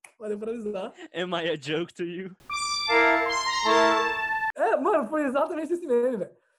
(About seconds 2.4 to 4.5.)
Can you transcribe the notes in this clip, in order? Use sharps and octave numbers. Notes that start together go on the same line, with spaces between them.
D6
E4 A#4 F5 A5
C6
A#5
A3 E4 A#4 A5